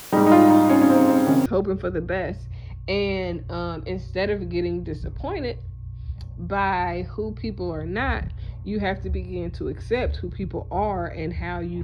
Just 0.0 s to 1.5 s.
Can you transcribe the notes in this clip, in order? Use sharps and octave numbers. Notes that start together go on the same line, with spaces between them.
G#2 G3 D#4
D#4
F4
D#4
C#4
C#4
C4
C4
C3 D#3 C#4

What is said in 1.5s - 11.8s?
hoping for the best. And um, instead of getting disappointed by who people are not you have to begin to accept who people are and how you